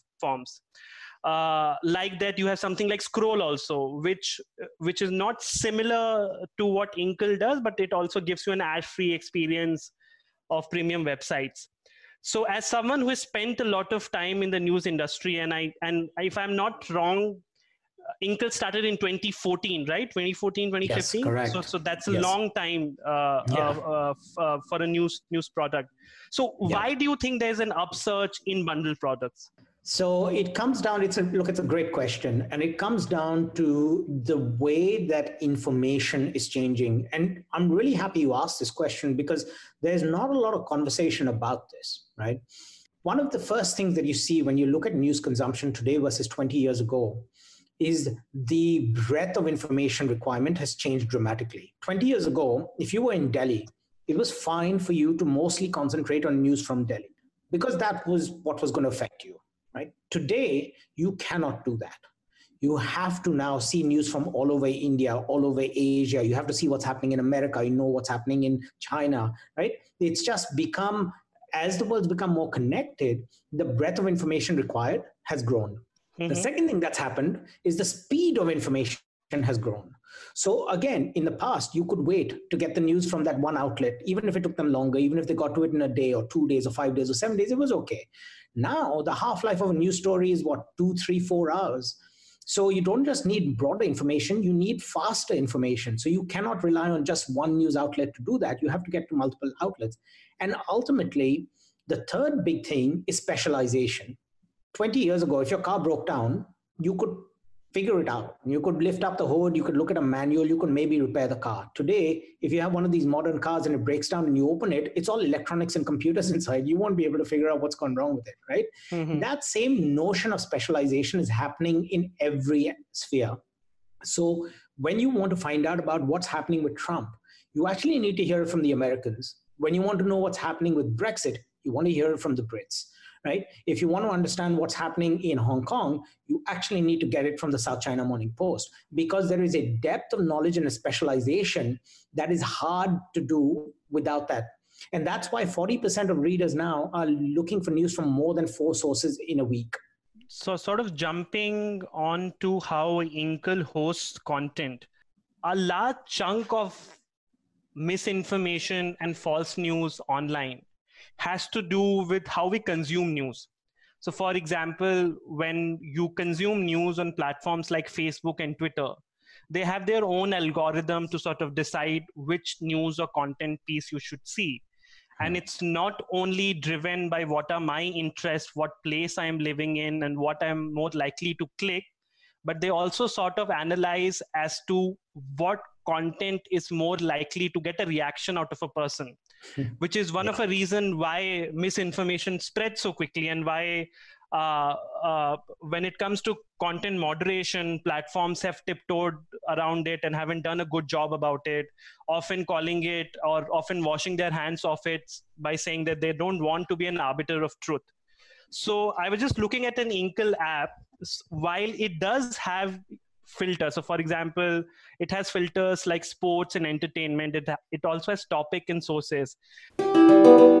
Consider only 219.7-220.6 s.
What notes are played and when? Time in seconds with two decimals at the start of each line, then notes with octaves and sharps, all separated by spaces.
219.79 G4
219.94 E4
220.09 G3
220.24 B3
220.38 B3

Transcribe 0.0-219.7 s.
forms. Uh, like that you have something like scroll also which which is not similar to what Inkl does but it also gives you an ad free experience of premium websites so as someone who has spent a lot of time in the news industry and i and if i'm not wrong uh, Inkl started in 2014 right 2014 2015 yes, correct. so so that's a yes. long time uh, yeah. uh, uh, for a news news product so yeah. why do you think there's an upsurge in bundle products so it comes down, it's a look, it's a great question. And it comes down to the way that information is changing. And I'm really happy you asked this question because there's not a lot of conversation about this, right? One of the first things that you see when you look at news consumption today versus 20 years ago is the breadth of information requirement has changed dramatically. 20 years ago, if you were in Delhi, it was fine for you to mostly concentrate on news from Delhi because that was what was going to affect you right? Today, you cannot do that. You have to now see news from all over India, all over Asia. You have to see what's happening in America. You know what's happening in China, right? It's just become, as the world's become more connected, the breadth of information required has grown. Mm-hmm. The second thing that's happened is the speed of information has grown. So again, in the past, you could wait to get the news from that one outlet, even if it took them longer, even if they got to it in a day or two days or five days or seven days, it was okay. Now the half-life of a news story is what, two, three, four hours. So you don't just need broader information, you need faster information. So you cannot rely on just one news outlet to do that. You have to get to multiple outlets. And ultimately, the third big thing is specialization. 20 years ago, if your car broke down, you could figure it out. You could lift up the hood, you could look at a manual, you could maybe repair the car. Today, if you have one of these modern cars and it breaks down and you open it, it's all electronics and computers inside. You won't be able to figure out what's gone wrong with it, right? Mm-hmm. That same notion of specialization is happening in every sphere. So when you want to find out about what's happening with Trump, you actually need to hear it from the Americans. When you want to know what's happening with Brexit, you want to hear it from the Brits right? If you want to understand what's happening in Hong Kong, you actually need to get it from the South China Morning Post because there is a depth of knowledge and a specialization that is hard to do without that. And that's why 40% of readers now are looking for news from more than four sources in a week. So, sort of jumping on to how Inkl hosts content, a large chunk of misinformation and false news online has to do with how we consume news. So, for example, when you consume news on platforms like Facebook and Twitter, they have their own algorithm to sort of decide which news or content piece you should see. And hmm. it's not only driven by what are my interests, what place I'm living in, and what I'm more likely to click, but they also sort of analyze as to what content is more likely to get a reaction out of a person. which is one yeah. of a reason why misinformation spreads so quickly and why uh, uh, when it comes to content moderation, platforms have tiptoed around it and haven't done a good job about it, often calling it or often washing their hands off it by saying that they don't want to be an arbiter of truth. So I was just looking at an Inkl app. While it does have filter. So, for example, it has filters like sports and entertainment. It, it also has topic and sources.